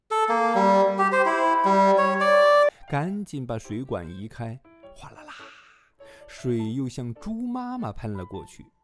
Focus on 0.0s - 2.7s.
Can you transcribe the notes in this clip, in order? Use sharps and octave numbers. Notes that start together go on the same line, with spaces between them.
A4
A#3
G3
G4
C5
E4
G3
C#5
D5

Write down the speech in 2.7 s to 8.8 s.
赶紧把水管移开，哗啦啦，水又向猪妈妈喷了过去。